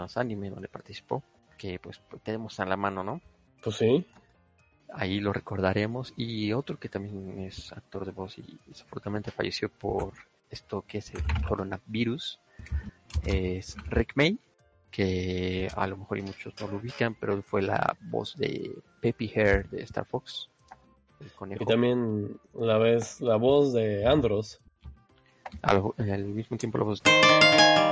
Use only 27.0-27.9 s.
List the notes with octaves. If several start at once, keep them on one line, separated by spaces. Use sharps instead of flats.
D#3 C5
D5
D#3
F5
D#3
G#5
G3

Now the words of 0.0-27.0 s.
los anime donde participó, que pues tenemos a la mano, ¿no? Pues sí. Ahí lo recordaremos. Y otro que también es actor de voz y desafortunadamente falleció por esto que es el coronavirus, es Rick May, que a lo mejor y muchos no lo ubican, pero fue la voz de Peppy Hare de Star Fox. El conejo. Y también la vez la voz de Andros. al, al mismo tiempo la voz